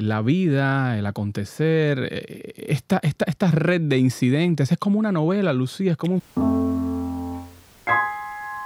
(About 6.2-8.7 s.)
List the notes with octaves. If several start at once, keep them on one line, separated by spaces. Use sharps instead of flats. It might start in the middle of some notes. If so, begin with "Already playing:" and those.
F2 A3
G#5 C6 D#6 G#6 B6 C7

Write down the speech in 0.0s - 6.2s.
la vida, el acontecer, eh, esta, esta, esta red de incidentes es como una novela, Lucía, es como un